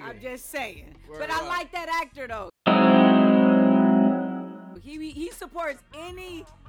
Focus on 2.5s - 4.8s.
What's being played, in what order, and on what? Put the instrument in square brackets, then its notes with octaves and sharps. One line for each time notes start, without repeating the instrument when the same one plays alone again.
[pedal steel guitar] F#3 G#3 C4 D#4 E4